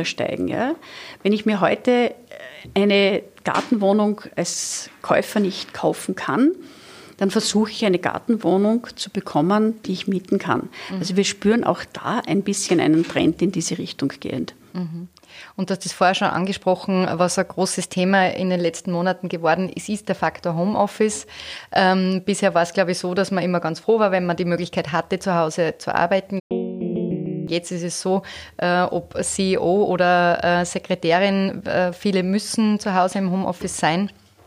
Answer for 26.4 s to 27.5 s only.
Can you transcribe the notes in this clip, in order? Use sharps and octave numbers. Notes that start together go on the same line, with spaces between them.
F#3 A#3
F3 A3
F3 A3
D#3 F#3
D#3 F#3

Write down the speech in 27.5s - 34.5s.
Jetzt ist es so, äh, ob CEO oder äh, Sekretärin, äh, viele müssen zu Hause im Homeoffice sein.